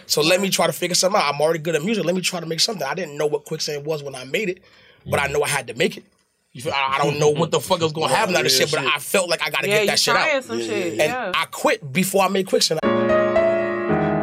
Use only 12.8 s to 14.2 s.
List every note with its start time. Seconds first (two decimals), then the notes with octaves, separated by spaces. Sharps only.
12.83 A#2 G#3 C#5
13.09 D#5
13.36 E5
13.89 E2 D#3 G#3